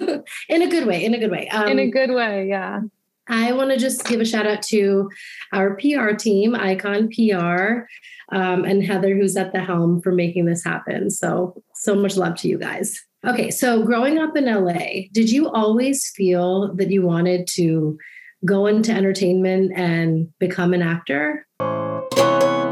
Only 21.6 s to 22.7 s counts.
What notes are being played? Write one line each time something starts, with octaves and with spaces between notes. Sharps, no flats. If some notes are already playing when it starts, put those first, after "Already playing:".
Already playing: A2 E3 G#3 C#4 C5
C5
C3 E3 G#3 B3 C#5
C#5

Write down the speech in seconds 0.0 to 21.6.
in a good way, in a good way. Um, in a good way, yeah. I want to just give a shout out to our PR team, Icon PR, um, and Heather, who's at the helm for making this happen. So, so much love to you guys. Okay, so growing up in LA, did you always feel that you wanted to go into entertainment and become an actor?